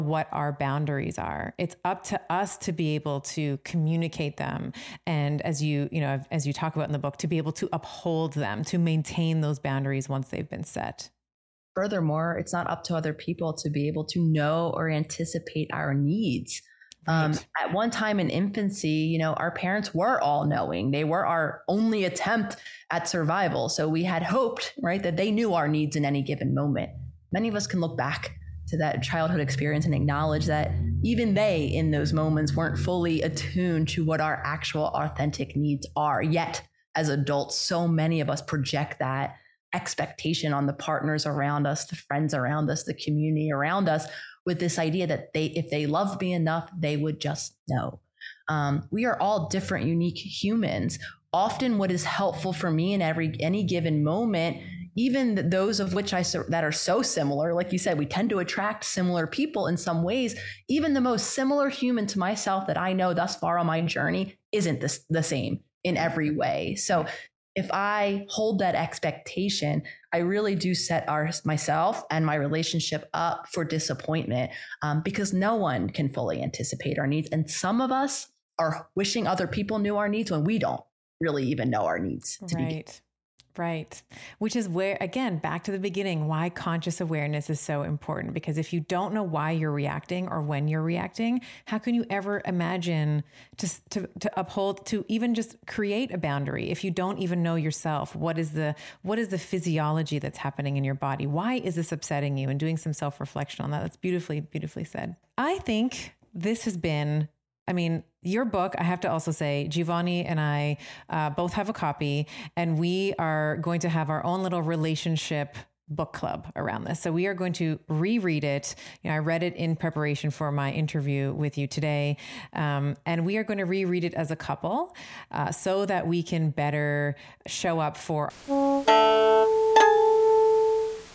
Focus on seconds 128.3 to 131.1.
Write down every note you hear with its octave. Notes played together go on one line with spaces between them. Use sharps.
C#4
D3 A3 A4
G#4 A5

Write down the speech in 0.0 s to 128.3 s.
what our boundaries are. It's up to us to be able to communicate them, and as you you know as you talk about in the book, to be able to uphold them, to maintain maintain those boundaries once they've been set. Furthermore, it's not up to other people to be able to know or anticipate our needs. Um, right. Um, at one time in infancy, you know, our parents were all knowing. They were our only attempt at survival. So we had hoped, right, that they knew our needs in any given moment. Many of us can look back to that childhood experience and acknowledge that even they, in those moments, weren't fully attuned to what our actual authentic needs are. Yet, as adults, so many of us project that expectation on the partners around us, the friends around us, the community around us with this idea that they, if they loved me enough, they would just know. Um, we are all different, unique humans. Often, what is helpful for me in every any given moment, even those of which I that are so similar, like you said, we tend to attract similar people in some ways. Even the most similar human to myself that I know thus far on my journey isn't the same in every way. So if I hold that expectation, I really do set our, myself and my relationship up for disappointment um, because no one can fully anticipate our needs. And some of us are wishing other people knew our needs when we don't really even know our needs. To right. Right. Which is where, again, back to the beginning, why conscious awareness is so important. Because if you don't know why you're reacting or when you're reacting, how can you ever imagine to, to, to uphold, to even just create a boundary if you don't even know yourself? What is the, what is the physiology that's happening in your body? Why is this upsetting you? And doing some self reflection on that. That's beautifully, beautifully said. I think this has been I mean, your book, I have to also say, Giovanni and I uh, both have a copy, and we are going to have our own little relationship book club around this. So we are going to reread it. You know, I read it in preparation for my interview with you today, um, and we are going to reread it as a couple uh, so that we can better show up for